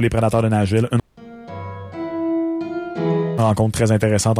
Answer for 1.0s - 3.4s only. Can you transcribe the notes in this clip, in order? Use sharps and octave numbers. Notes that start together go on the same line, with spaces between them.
A#3
G2 C#5
E4 F#5
F4
E3 F#3 G3 E4 G#4 B4
D#5